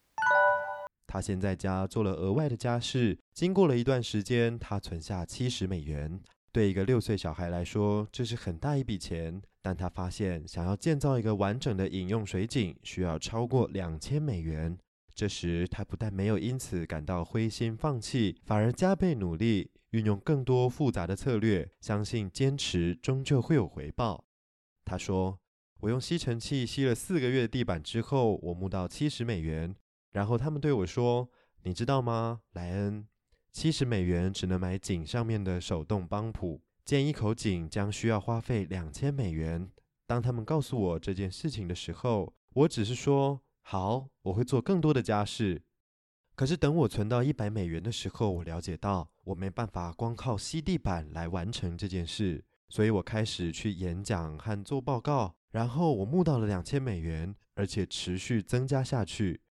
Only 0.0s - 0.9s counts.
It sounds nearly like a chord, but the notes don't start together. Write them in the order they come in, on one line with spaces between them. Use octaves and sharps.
A5 F#6 B5 D5 G5